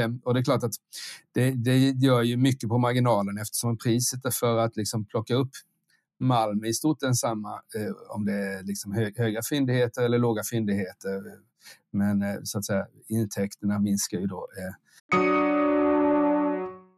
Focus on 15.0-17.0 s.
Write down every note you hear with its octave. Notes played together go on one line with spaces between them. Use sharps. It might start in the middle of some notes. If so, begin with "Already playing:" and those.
F#3 D4 D#6 C#7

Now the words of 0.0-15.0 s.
och det är klart att det, det gör ju mycket på marginalen eftersom priset för att liksom plocka upp malm är i stort densamma eh, om det är liksom hö höga fyndigheter eller låga fyndigheter. Men eh, så att säga, intäkterna minskar ju då eh,